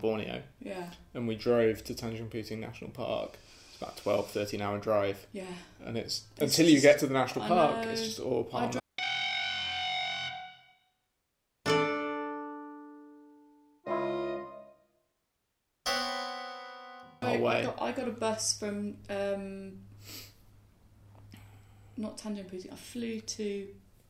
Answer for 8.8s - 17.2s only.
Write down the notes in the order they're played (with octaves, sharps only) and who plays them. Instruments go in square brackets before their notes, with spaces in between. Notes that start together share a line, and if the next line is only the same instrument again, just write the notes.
[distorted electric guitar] F#5 G5
[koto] D4 A4 D5
[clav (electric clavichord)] C#2 E4 [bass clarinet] F4 [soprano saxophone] D#5
[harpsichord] B3 C4 E4 C5 C#5 F#5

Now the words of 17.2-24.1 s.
whole drove. I got, I got a bus from um, not Tanjung Puting. I flew to